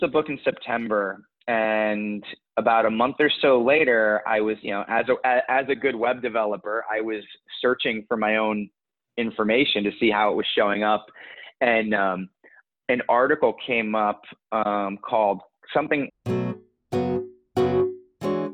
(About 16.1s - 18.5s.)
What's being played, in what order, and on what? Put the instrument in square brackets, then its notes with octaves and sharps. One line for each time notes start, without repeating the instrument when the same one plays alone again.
[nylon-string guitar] B2 F#3 A3
F#2 C#3 F#3 B3 F#4
F#2 C#3 F#3 B3 F#4
E3 G#3 D4 F#4 C#5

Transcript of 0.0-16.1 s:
the book in September, and about a month or so later, I was, you know, as a, as a good web developer, I was searching for my own information to see how it was showing up. And um, an article came up um, called something,